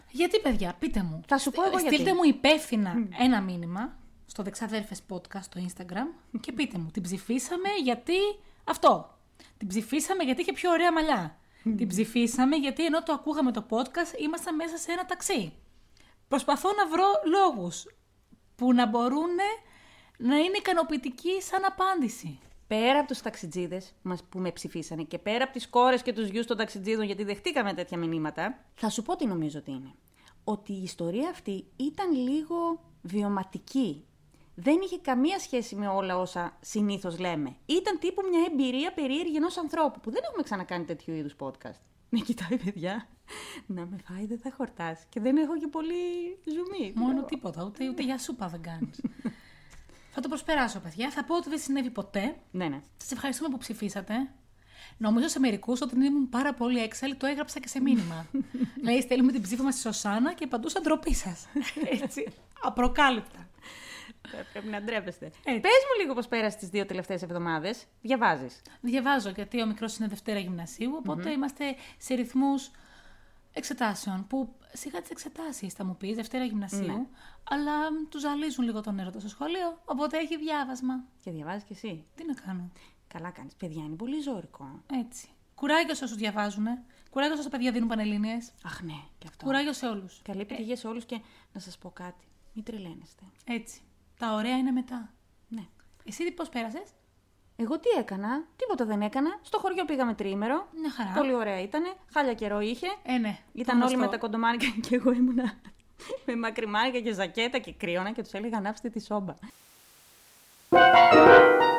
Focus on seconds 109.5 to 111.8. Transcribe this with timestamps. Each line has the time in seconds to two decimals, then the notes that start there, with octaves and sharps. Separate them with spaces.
110.72 F4 C5 F#5
110.93 F5 A#5 B5 C#6
111.11 D#4 F#4 A#4 D#5 E6
111.26 F4 G4 A#4 B4 G5
111.60 A#5